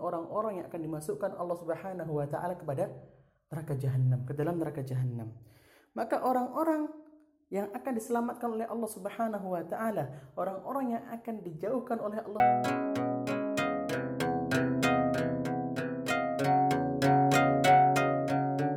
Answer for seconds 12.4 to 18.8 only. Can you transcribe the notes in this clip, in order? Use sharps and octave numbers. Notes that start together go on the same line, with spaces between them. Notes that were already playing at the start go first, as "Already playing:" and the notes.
Already playing: B2 G#3 E5 F#5
G#3 C#4 E4
B2
G#3 C#4 E4
E2 D#5 F5
C3 E3
E2
C3 E3
E2 D#5 F5
C3 E3
E2
C3 E3
E2 D#5 F5
C#3
F#3
E2
C#3 F#3
E2 D#5 F5
C#3 F#3 E5 F#5
E2 D#5 F5
C#3 F#3
D3